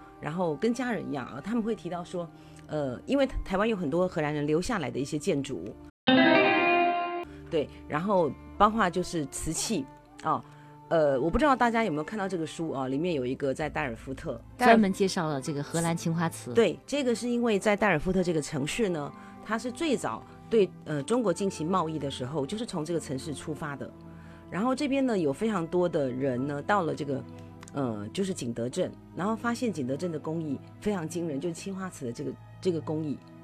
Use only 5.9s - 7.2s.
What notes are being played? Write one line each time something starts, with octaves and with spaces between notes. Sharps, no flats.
C4
E4
D#4
G4
F4